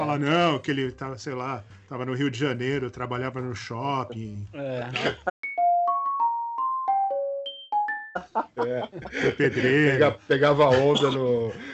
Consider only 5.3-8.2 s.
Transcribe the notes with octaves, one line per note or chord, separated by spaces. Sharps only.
C#7
F5
C#6
C#6
A#5
C6
G5
C#5
G7
G#5
A6